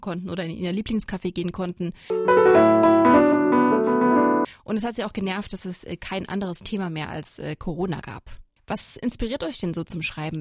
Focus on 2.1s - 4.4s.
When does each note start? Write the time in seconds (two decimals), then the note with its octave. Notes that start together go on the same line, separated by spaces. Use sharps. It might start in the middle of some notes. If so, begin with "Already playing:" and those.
Already playing: F#3 A4
2.25 F#3 B4
2.37 A4
2.46 F#4
2.54 A2 E4
2.83 A2 E4
3.05 B3
3.13 F#3 D4
3.32 D4
3.43 F#3
3.52 B3
3.72 F#3 A3
3.87 B3
4.01 F#3 B3
4.11 E4
4.16 D4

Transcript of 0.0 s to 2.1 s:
konnten oder in ihr Lieblingscafé gehen konnten.